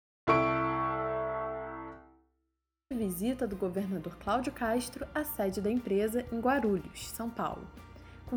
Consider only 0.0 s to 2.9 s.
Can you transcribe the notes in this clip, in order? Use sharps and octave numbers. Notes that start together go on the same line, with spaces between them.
C2 E4 A4 C#6 D7